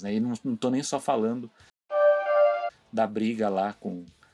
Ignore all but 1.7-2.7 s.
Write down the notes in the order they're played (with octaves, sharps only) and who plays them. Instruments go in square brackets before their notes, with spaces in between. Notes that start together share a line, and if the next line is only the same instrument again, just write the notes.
[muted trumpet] D5 [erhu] G5
[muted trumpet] D5 [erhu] F5